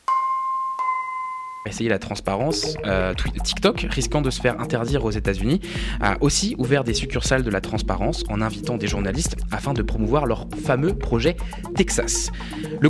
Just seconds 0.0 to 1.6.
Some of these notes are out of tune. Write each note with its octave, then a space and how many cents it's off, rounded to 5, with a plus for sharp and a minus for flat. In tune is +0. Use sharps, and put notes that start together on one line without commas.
C6 +15
C6 -25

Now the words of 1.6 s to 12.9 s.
essayé la transparence. Euh, TikTok, risquant de se faire interdire aux États-Unis, a aussi ouvert des succursales de la transparence en invitant des journalistes afin de promouvoir leur fameux projet Texas. Le